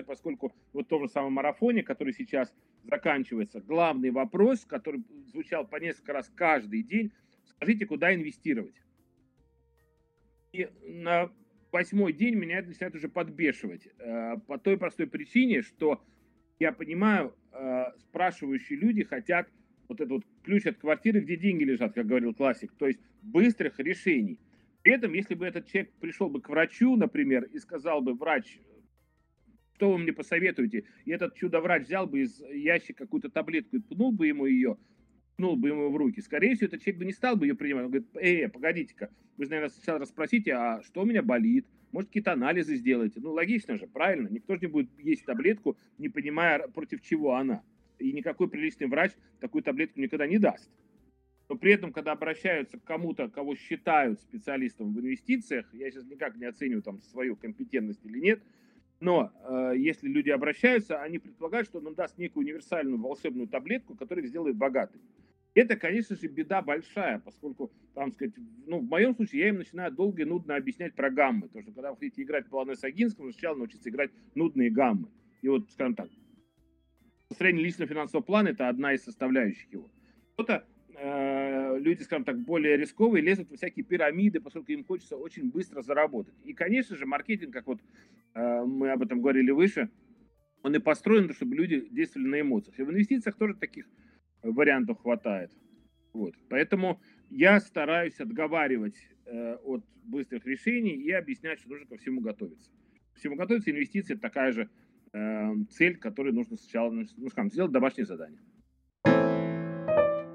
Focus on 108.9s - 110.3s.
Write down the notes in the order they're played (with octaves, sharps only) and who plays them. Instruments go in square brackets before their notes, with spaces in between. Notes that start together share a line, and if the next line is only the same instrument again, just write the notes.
[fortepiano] E3 A3 C4 [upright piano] C#5
[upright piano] D#5
D5